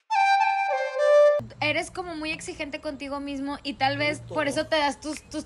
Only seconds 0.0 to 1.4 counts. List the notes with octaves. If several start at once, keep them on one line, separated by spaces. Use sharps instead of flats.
A5
G5
A5
G5
D5
C5
D5